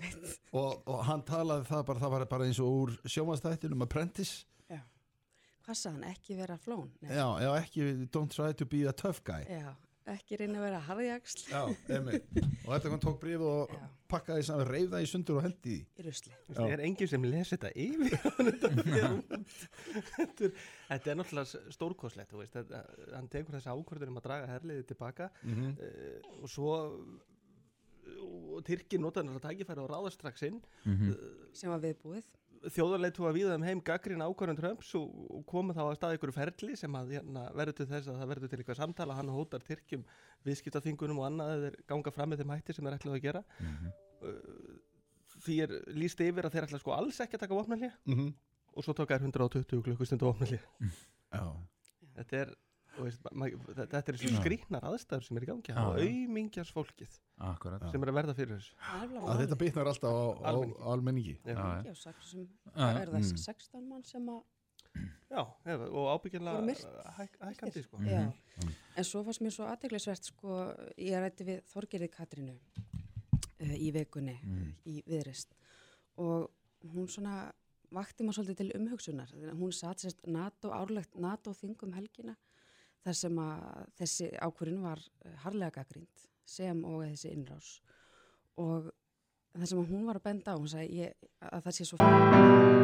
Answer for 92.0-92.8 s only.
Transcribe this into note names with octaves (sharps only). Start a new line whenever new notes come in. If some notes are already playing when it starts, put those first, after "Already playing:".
Already playing: A2 E3 G3 E5 G5
B2 G3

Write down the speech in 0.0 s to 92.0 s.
og, og hann talaði það bara, það var bara eins og úr sjómanstættinum Apprentice Já. Hvað sagði hann? Ekki vera flón? Nei. Já, já, ekki, don't try to be a tough guy Já, ekki reyna að vera harðjagsl Og Erdogan tók bref og Já. pakkaði saman, reyða í sundur og hendi í rusli. Það er enginn sem lesi þetta yfir þetta. Þetta er- þetta er náttúrulega stórkoslegt þetta, hann tekur þessi ákvörður um að draga herliði tilbaka Mhm. uh, og svo og Tyrki notaði náttúrulega tækifæri og ráðast strax inn sem var viðbúið. Þjóðarleitu að viða um heim gaggrín ákvörðun Trumps og, og koma þá að stað ykkur ferli sem að hérna, verður til þess að það verður til eitthvað samtala hann hótar Tyrkjum viðskiptaþingunum og annað eða ganga fram með þeim hætti sem þeir ætlaðu að gera. Uh, því er líst yfir að þeir ætla sko alls ekki að taka vopnalið Mhm. og svo tók þær 120 klukkustundu vopnalið Já, þetta er veist, þetta er svo skrýtnar aðstæður sem er í gangi. Og auðmingjars fólkið Akkurat sem er að verða fyrir þessu. Að þetta bitnar alltaf á, Almenningi. Já. Sem, er það mm. 16 mann sem að Já, og Voru ábyggilega myrt. hæk, hækkandi sko. Já, en svo fannst mér svo aðteglisvert sko, ég rætti við Þorgerið Katrínu uh, í vekunni í viðrist og hún svona vakti maður svolítið til umhugsunar. Hún satt sérst NATO árlegt NATO þingum helgina þar sem að þessi ákvörðin var eh, harðlega gaggrínd sem og þessi innrás. Og það sem að hún var að benda á, hún sagði ég, að það sé svo